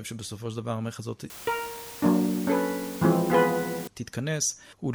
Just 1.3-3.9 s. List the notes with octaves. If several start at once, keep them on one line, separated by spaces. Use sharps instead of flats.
A#4
F#3 A#3 D4
C#4 A4 B4
E3 F3 G#3 C4
B3 F4 G#4 B4